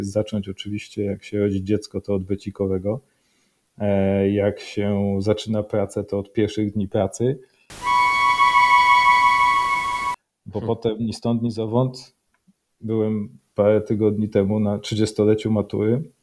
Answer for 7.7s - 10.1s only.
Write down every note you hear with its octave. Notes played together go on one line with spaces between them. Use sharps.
B5 C#6